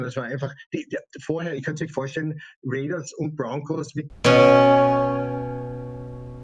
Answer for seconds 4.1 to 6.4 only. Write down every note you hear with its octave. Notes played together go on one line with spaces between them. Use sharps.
B2 C#4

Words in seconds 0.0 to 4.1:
Und es war einfach, die, die, vorher, ich kann sich vorstellen, Raiders und Broncos mit